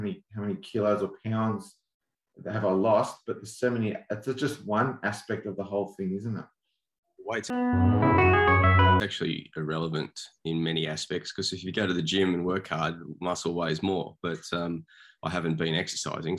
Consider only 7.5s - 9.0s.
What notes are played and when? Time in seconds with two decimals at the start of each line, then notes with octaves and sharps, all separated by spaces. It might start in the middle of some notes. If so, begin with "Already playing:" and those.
Already playing: B3
7.73 F#2
7.88 G#2
8.02 C#3 E4
8.12 F#2
8.18 F#4
8.24 F#2
8.33 G#4
8.48 F#2 C#5
8.64 F#2 E5
8.79 B4